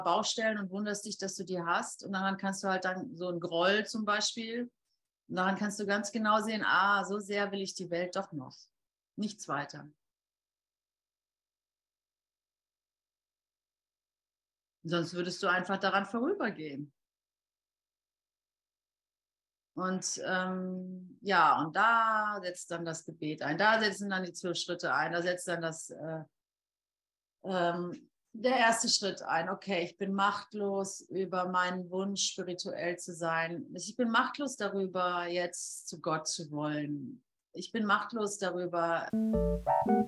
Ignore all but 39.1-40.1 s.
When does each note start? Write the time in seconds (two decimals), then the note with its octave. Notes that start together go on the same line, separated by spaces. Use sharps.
39.13 A3
39.33 A1 F3 A4 D5
39.67 D5 E5 F#5 G5 A5 A#5
39.86 G#3 A3 B3 G4 A#4 F#5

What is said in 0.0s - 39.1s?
Baustellen und wunderst dich, dass du die hast. Und daran kannst du halt dann so ein Groll zum Beispiel, und daran kannst du ganz genau sehen, ah, so sehr will ich die Welt doch noch. Nichts weiter. Sonst würdest du einfach daran vorübergehen. Und ähm, ja, und da setzt dann das Gebet ein, da setzen dann die zwölf Schritte ein, da setzt dann das, äh, ähm, der erste Schritt ein. Okay, ich bin machtlos über meinen Wunsch, spirituell zu sein. Ich bin machtlos darüber, jetzt zu Gott zu wollen. Ich bin machtlos darüber,